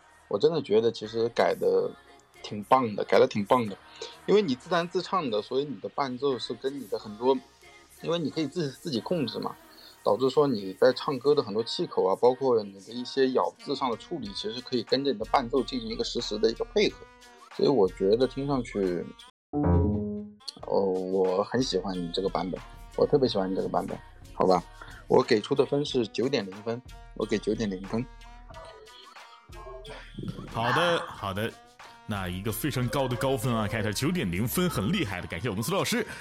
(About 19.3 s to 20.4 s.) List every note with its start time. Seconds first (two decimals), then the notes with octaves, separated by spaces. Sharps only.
19.53 D3
19.63 F2
19.74 C#3
19.84 G#2
19.94 G#3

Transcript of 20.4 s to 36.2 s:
哦，我很喜欢你这个版本，我特别喜欢你这个版本，好吧，我给出的分是九点零分，我给九点零分。好的，好的。那一个非常高的高分啊，凯特九点零分，很厉害的，感谢我们苏老师。